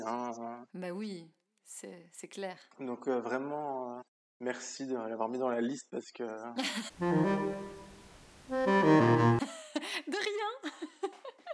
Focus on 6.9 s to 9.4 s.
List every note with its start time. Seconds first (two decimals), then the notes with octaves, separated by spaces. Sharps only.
7.00 F3
7.12 D#3
7.24 G3
8.50 C4
8.66 G3
8.83 D#3
9.00 A#2
9.16 A#2